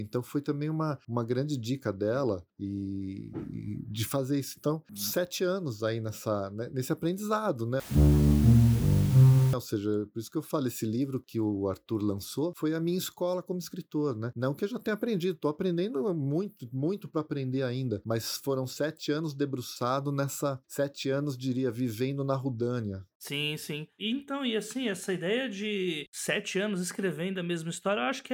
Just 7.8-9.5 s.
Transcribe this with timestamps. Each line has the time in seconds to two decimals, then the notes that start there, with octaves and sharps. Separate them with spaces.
7.92 D2
8.41 A#2
8.79 G1
9.11 C3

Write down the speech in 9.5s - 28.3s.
Ou seja, por isso que eu falo, esse livro que o Arthur lançou foi a minha escola como escritor, né? Não que eu já tenha aprendido, tô aprendendo muito, muito para aprender ainda, mas foram sete anos debruçado nessa, sete anos, diria, vivendo na Rudânia, Sim, sim. Então, e assim, essa ideia de sete anos escrevendo a mesma história, eu acho que